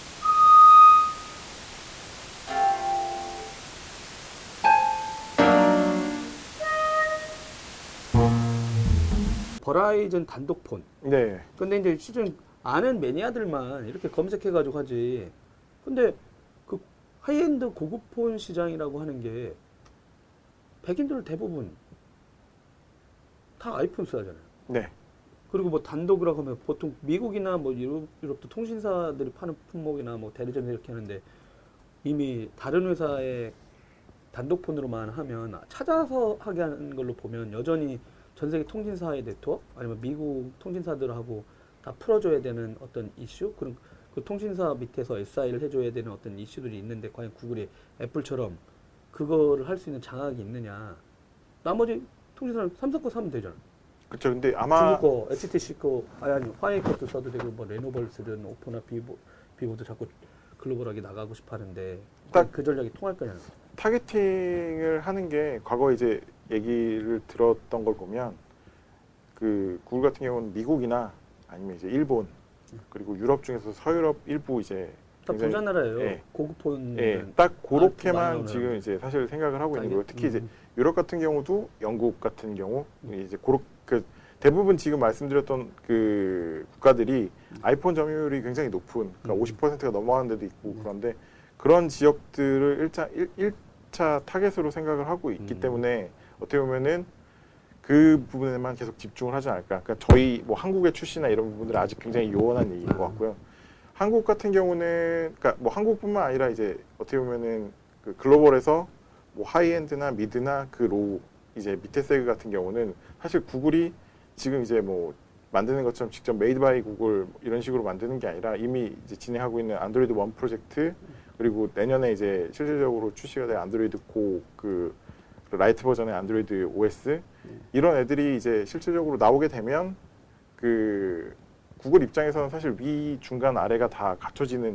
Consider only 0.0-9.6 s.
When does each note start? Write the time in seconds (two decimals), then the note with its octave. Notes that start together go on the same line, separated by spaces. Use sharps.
0.24 D#6
2.48 A3 C4 F4 G4
4.64 C5 G#5 A5
5.38 F#3 G3 A#3 D4 D#4
6.60 D#5
8.14 A#2
8.86 E2 A3
9.11 G#3
9.26 A#3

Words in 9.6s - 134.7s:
버라이즌 단독폰 네. 근데 이제 시즌 아는 매니아들만 이렇게 검색해가지고 하지. 근데 그 하이엔드 고급폰 시장이라고 하는 게 백인들 대부분 다 아이폰 써야잖아요. 네. 그리고 뭐 단독이라고 하면 보통 미국이나 뭐 유럽, 유럽도 통신사들이 파는 품목이나 뭐 대리점 이렇게 하는데 이미 다른 회사의 단독폰으로만 하면 찾아서 하게 하는 걸로 보면 여전히 전 세계 통신사의 네트워크 아니면 미국 통신사들하고 다 풀어줘야 되는 어떤 이슈 그런 그 통신사 밑에서 SI를 해줘야 되는 어떤 이슈들이 있는데 과연 구글이 애플처럼 그거를 할수 있는 장악이 있느냐 나머지 통신사는 삼성 거 사면 되잖아. 그렇죠. 근데 아마 중국 거, HTC 거, 아니, 아니, 화웨이 것도 써도 되고, 뭐, 레노버를 쓰든, 오포나 비보, 비보도 자꾸 global하게 나가고 싶어 하는데, 딱- 딱그 전략이 통할 거냐. targeting을 하는 게 과거 이제 얘기를 들었던 걸 보면 그 구글 같은 경우는 미국이나 아니면 이제 일본 그리고 유럽 중에서 서유럽 일부 이제 다 굉장히- 부자 나라예요. 예. 고급폰. 예, 딱 음. 그렇게만. 지금 이제 사실 생각을 하고 있는? 거예요. 특히 이제 음. 유럽 같은 경우도 영국 같은 경우 이제 고로, 그 대부분 지금 말씀드렸던 그 국가들이 아이폰 점유율이 굉장히 높은 그러니까 음. 50%가 넘어가는 데도 있고 음. 그런데 그런 지역들을 일차 일, 차 타겟으로 생각을 하고 있기 음. 때문에 어떻게 보면은 그 부분에만 계속 집중을 하지 않을까. 그러니까 저희 뭐 한국의 출시나 이런 부분들은 아직 굉장히 요원한 얘기인 것 아. 같고요. 한국 같은 경우는 그러니까 뭐 한국뿐만 아니라 이제 어떻게 보면은 그 글로벌에서 뭐 high-end나 mid나 그 low 이제 밑에 seg 같은 경우는 사실 구글이 지금 이제 뭐 만드는 것처럼 직접 made by Google 뭐 이런 식으로 만드는 게 아니라 이미 이제 진행하고 있는 안드로이드 One 프로젝트 그리고 내년에 이제 실질적으로 출시가 될 안드로이드 Go 그 light 버전의 안드로이드 OS 이런 애들이 이제 실질적으로 나오게 되면 그 구글 입장에서는 사실 위 중간 아래가 다 갖춰지는